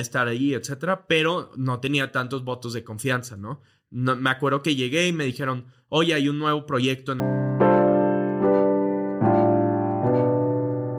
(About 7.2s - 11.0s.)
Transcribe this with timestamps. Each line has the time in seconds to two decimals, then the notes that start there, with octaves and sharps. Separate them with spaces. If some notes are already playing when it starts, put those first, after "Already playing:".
Already playing: C3 G3 D4 G4 C5
7.60 G3 D4 F4 A4 C5
8.40 G3 D4 G4 B4
9.21 A2 G3 D4 F4
10.02 B2 B3 D4